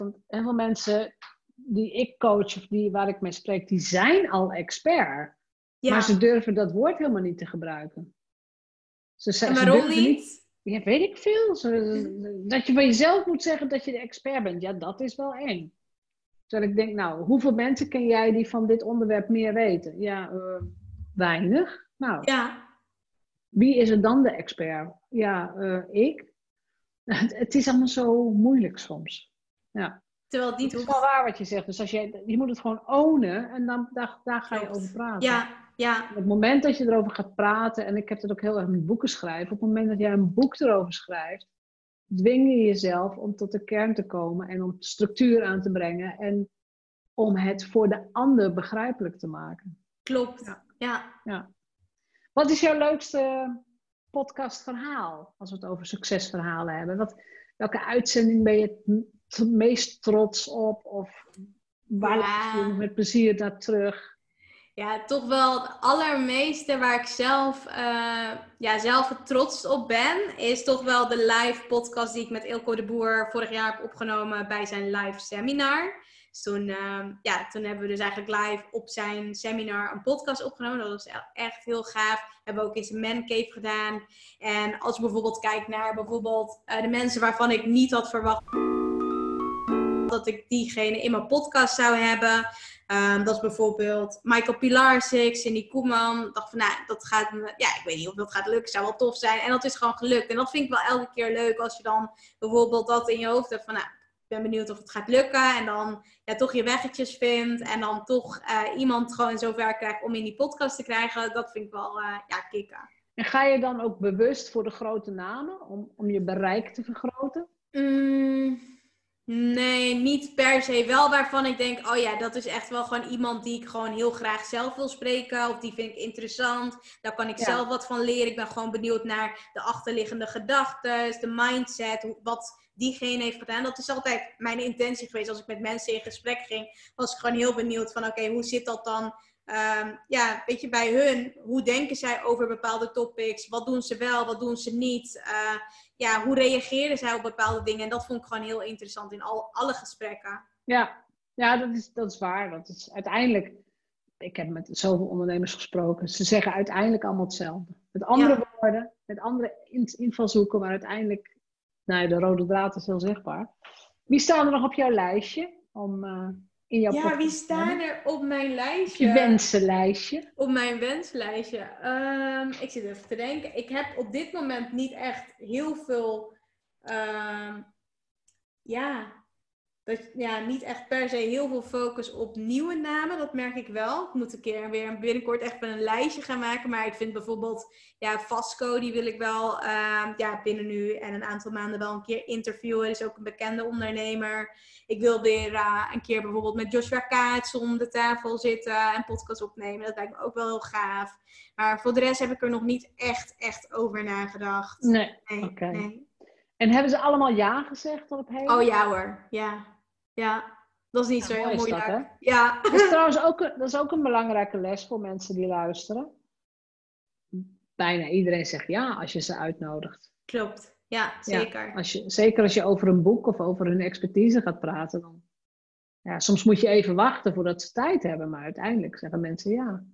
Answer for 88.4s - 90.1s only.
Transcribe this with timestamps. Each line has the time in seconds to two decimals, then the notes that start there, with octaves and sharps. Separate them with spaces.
88.48 D6
88.53 B3 D#4 F#4 A4 D#6
89.00 D#6
89.11 E6
89.40 C#6
89.68 A#3 D4 F#4 A4 E6